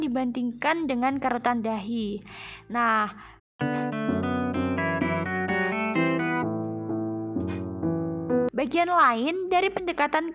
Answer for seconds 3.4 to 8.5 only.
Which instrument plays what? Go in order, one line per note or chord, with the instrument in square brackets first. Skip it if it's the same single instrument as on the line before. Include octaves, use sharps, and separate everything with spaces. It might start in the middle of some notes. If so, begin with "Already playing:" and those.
[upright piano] D3 [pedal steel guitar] B3
[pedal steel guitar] A3
[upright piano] F#2
[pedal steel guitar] B3
[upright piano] F#2 [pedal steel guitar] C4
[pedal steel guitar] E3 E4
[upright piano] F#2 [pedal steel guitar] E3 E4
[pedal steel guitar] F#3 F#4
[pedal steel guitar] F#3 F#4 [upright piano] G3
[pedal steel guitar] A3 A4
[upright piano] E3 [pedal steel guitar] C4 C5
[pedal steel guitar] B3 B4
[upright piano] A2
A2
F#2
E3
B3